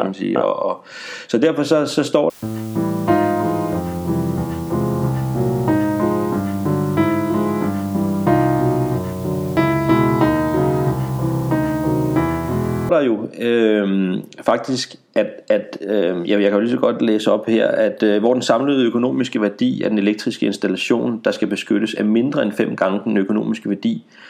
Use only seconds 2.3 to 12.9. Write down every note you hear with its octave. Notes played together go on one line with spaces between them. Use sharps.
A2
E3 G3
G#2 D#4 F4
E3 G#3
F2
C3 E3 G3
E2
C3 F3 G#3
C2
A#2 F#3
G#2 D#4
F3 G#3
G2
D3 F#3
G#2 E4
F3 G#3
G2
E3 G3
C2 D#4 F4
B2 F#3
F#2
D3 F#3
C#2 E4
B2 G#3 E4
D#2 D#4
C#3 F#3
C2
C3 E3
D2 D#4
C3 D#3 F#3
E2 E4
B2 G#3